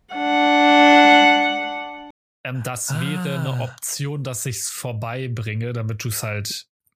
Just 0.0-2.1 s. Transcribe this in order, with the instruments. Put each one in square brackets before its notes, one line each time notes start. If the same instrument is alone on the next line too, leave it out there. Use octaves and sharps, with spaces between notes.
[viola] D4 F#5